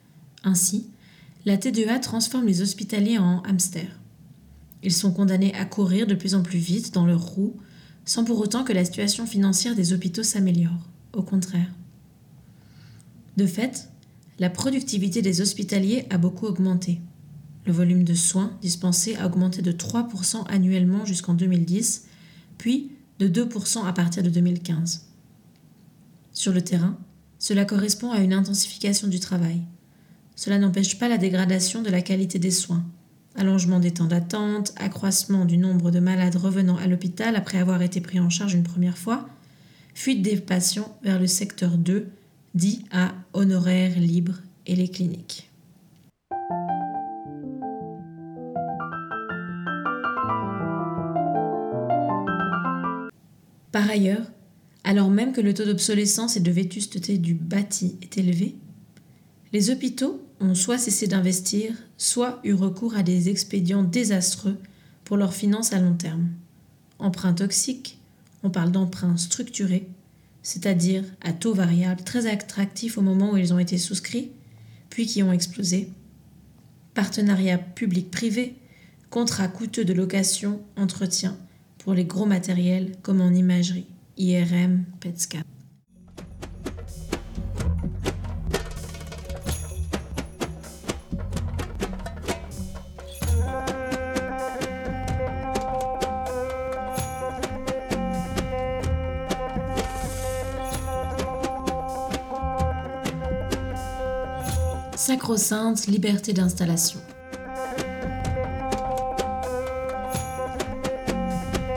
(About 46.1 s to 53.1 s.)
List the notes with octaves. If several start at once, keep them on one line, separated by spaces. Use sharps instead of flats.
F4 G5
F3 F5 A5
D4 G5
G5
A3
G5
E4
D3
C4
A3 G5
E3
E3
E4
B3
E3 F5
G5
E3
D6 F6
E4 E6 G6
A3 E6 G6
F3 F6 A6
F3
D4 E6 G6
B3 D6 F6
B3 D6 F6
C6 E6
A2
B5 D6
G3
E3
F4
E3
D4 F5
F5
A3 G5
F4
B2
D4 F5
G3 A5 C6
F3 E6 G6
E6 G6
F3
D6 F6
C4 C6 E6
A3 B5 D6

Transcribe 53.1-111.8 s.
Par ailleurs, alors même que le taux d'obsolescence et de vétusteté du bâti est élevé, les hôpitaux ont soit cessé d'investir, soit eu recours à des expédients désastreux pour leurs finances à long terme. Emprunts toxiques, on parle d'emprunts structurés, c'est-à-dire à taux variable très attractifs au moment où ils ont été souscrits, puis qui ont explosé. Partenariats public-privé, contrats coûteux de location, entretien pour les gros matériels comme en imagerie. IRM PETSCAN. Sacro-sainte liberté d'installation.